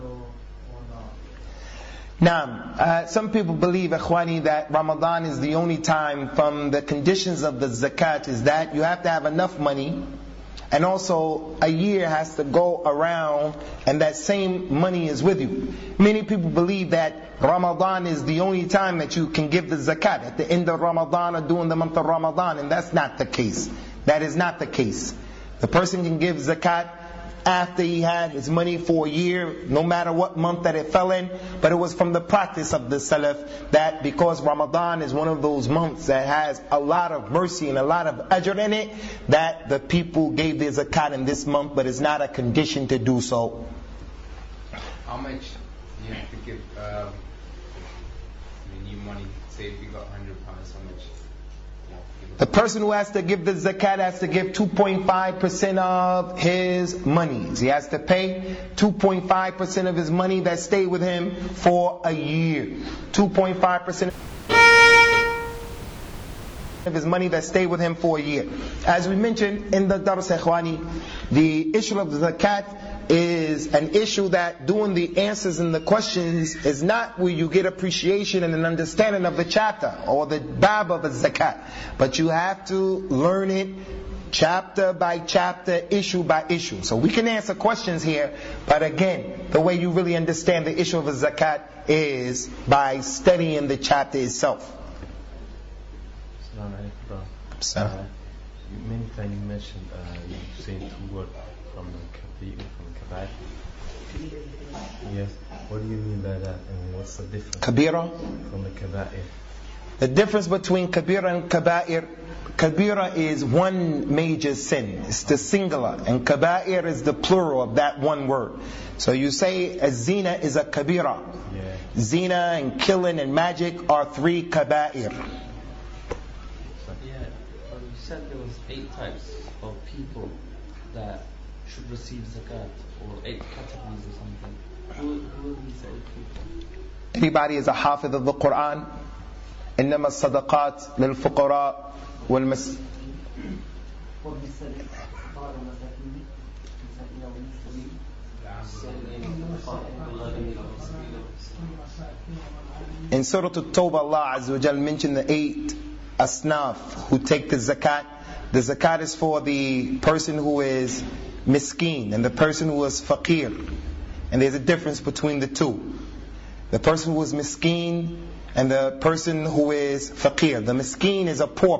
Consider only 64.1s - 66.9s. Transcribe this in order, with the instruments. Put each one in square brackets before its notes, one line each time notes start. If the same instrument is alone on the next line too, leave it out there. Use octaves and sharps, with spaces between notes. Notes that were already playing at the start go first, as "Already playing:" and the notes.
[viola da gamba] A#4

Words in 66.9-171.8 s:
of his money that stayed with him for a year. As we mentioned in the Dars Ikhwani, the issue of the zakat is an issue that doing the answers and the questions is not where you get appreciation and an understanding of the chapter or the bab of a zakat. But you have to learn it chapter by chapter, issue by issue. So we can answer questions here, but again, the way you really understand the issue of a zakat is by studying the chapter itself. Assalamu alaikum, bro. Salam. Uh, many times you mentioned uh, you saying two words from the kabir, from the kabair. Yes. What do you mean by that? And what's the difference Kabira. from the kabair? The difference between kabira and kaba'ir, kabira is one major sin. It's the singular. And kaba'ir is the plural of that one word. So you say a zina is a kabira. Yeah. Zina and killing and magic are three kaba'ir. Yeah, but you said there was eight types of people that should receive zakat, or eight categories or something. Who, who are these eight people? Anybody is a hafid of the Quran? إنما الصدقات للفقراء والمس In Surah At-Tawbah, Allah Azza wa Jal mentioned the eight asnaf who take the zakat. The zakat is for the person who is miskeen and the person who is faqir. And there's a difference between the two. The person who is miskeen and the person who is faqir. The miskeen is a poor